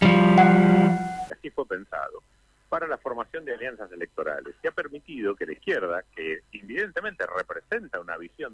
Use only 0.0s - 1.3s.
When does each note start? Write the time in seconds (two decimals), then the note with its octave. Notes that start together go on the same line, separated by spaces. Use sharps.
0.02 F3 G3
0.38 F#5